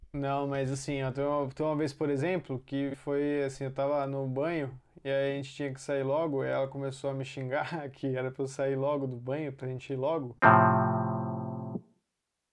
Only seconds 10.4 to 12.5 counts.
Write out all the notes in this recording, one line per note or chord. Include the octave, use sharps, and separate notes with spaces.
A2 C3 F3 C4